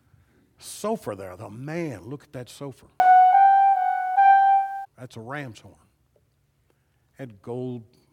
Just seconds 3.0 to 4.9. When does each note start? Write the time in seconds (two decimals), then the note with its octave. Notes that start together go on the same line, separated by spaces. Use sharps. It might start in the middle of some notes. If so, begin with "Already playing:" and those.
Already playing: F#5
3.32 G5
3.75 F#5
4.17 G5